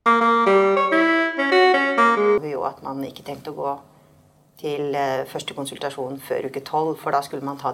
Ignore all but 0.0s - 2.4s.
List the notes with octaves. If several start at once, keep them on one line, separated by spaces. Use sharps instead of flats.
A#3
A#3
G3
C#5
E4
C#4
F#4
C#4
A#3
G#3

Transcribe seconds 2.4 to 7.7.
vi jo at man ikke tenkte å gå til eh, første konsultasjon før uke tolv, for da skulle man ta